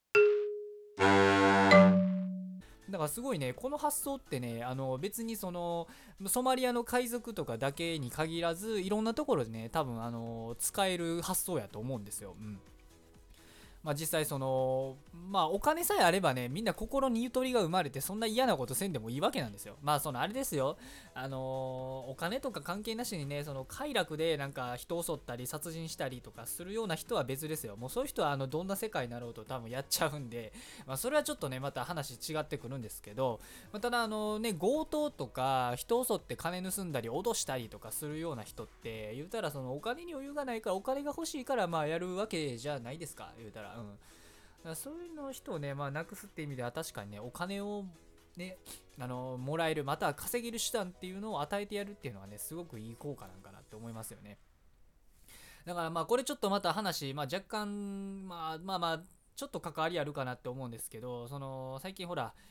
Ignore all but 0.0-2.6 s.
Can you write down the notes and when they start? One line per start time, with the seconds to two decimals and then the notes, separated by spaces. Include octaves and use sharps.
0.15 G#4
1.00 G2
1.71 F#3 D5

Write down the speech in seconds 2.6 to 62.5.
だからすごいね、この発想ってね、あの別にそのソマリアの海賊とかだけに限らず、いろんなところでね、多分あの使える発想やと思うんですよ。うんまあ、実際その、まあ、お金さえあればね、みんな心にゆとりが生まれて、そんな嫌なことせんでもいいわけなんですよ。まあ、そのあれですよ、あのー、お金とか関係なしにね、その快楽でなんか人を襲ったり、殺人したりとかするような人は別ですよ。もうそういう人はあのどんな世界になろうと多分やっちゃうんで、まあ、それはちょっとね、また話違ってくるんですけど、まあ、ただ、あのね、強盗とか、人を襲って金盗んだり、脅したりとかするような人って、言うたらそのお金に余裕がないから、お金が欲しいから、まあやるわけじゃないですか、言うたら。うん、だからそういうの人をね、まあ、なくすって意味では確かにね、お金をね、あのもらえる、または稼げる手段っていうのを与えてやるっていうのはね、すごくいい効果なんかなって思いますよね。だからまあこれちょっとまた話、まあ、若干、まあまあまあ、ちょっと関わりあるかなって思うんですけど、その、最近ほら、